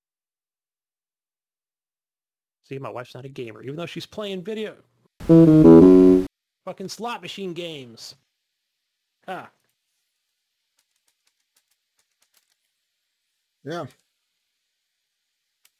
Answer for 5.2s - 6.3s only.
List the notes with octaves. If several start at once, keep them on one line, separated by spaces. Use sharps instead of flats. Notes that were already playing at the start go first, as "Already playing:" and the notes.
E3
D#3
E2
F#2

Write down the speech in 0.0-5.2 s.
See, my wife's not a gamer, even though she's playing video